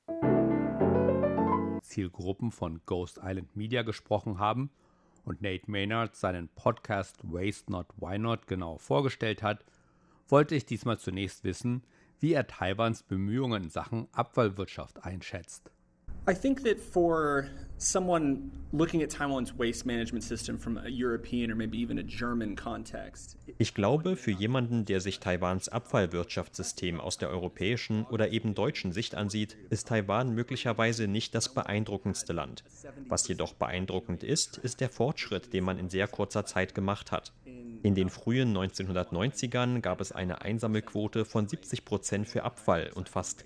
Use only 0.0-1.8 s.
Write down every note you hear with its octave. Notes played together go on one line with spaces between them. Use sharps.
E4
C2 C3 E3 A3 D4
F#4
E4
D4
E4
F#1 F#2 F#3 A3 G4
B4
C5
D5
F#2 E3 A3 A5
C6
B5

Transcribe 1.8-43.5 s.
Zielgruppen von Ghost Island Media gesprochen haben und Nate Maynard seinen Podcast Waste Not Why Not genau vorgestellt hat, wollte ich diesmal zunächst wissen, wie er Taiwans Bemühungen in Sachen Abfallwirtschaft einschätzt. I think that for someone looking at Taiwan's waste management system from a European or maybe even a German context. Ich glaube, für jemanden, der sich Taiwans Abfallwirtschaftssystem aus der europäischen oder eben deutschen Sicht ansieht, ist Taiwan möglicherweise nicht das beeindruckendste Land. Was jedoch beeindruckend ist, ist der Fortschritt, den man in sehr kurzer Zeit gemacht hat. In den frühen 1990ern gab es eine Einsammelquote von 70 Prozent für Abfall und fast